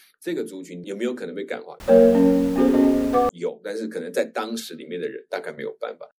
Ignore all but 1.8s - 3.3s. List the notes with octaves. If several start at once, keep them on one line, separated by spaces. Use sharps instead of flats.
F#3 A#3 A#4 C#5
C#4
B3 C#4 F#4 G#4 A4 C5
C#4 D#5
B4 F#5 D6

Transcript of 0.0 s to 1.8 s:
这个族群有没有可能被感化？